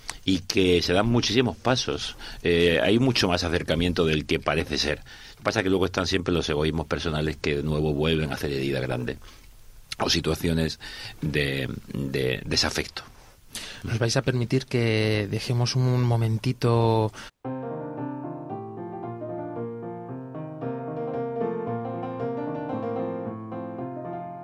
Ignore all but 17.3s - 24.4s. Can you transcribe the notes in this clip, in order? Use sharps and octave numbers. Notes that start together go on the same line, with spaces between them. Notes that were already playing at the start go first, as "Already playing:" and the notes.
C3 C4
A#3
D#3
D4
C3 D4
D#3 F4
A2 G4
F3
G4
A#2 F4
D#4
F3
D4
A#2 A#3
F3
C3
D#3
C3 A#3
A#3
D#3
A#3
C4
C3 A#3
A#3
F3 A3
A#2 A#3
C4
F3
C4
C3 A#3
D4
D#3
D4
A2 C4
A#3
F3 C4
A2
F3 C4
C3 F4
D#4
F3
F4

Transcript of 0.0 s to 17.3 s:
y que se dan muchísimos pasos. Hay mucho más acercamiento del que parece ser. Pasa que luego están siempre los egoísmos personales que de nuevo vuelven a hacer herida grande o situaciones de, de desafecto. Nos vais a permitir que dejemos un momentito,